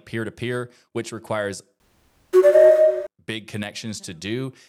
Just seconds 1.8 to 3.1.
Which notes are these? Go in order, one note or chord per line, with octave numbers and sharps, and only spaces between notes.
F#4
D5
D#5